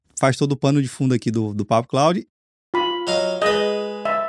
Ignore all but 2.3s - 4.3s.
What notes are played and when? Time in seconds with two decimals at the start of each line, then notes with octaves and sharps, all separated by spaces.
2.74 F4 B5
3.07 F#3 D#5 F5
3.42 G#3 B4 D#5
4.05 E5